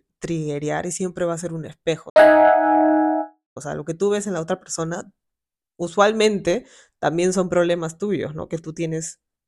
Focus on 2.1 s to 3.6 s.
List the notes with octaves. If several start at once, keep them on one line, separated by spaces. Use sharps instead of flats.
D#4 E5 F#5 G#5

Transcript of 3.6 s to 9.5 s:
O sea, lo que tú ves en la otra persona, usualmente también son problemas tuyos, ¿no? Que tú tienes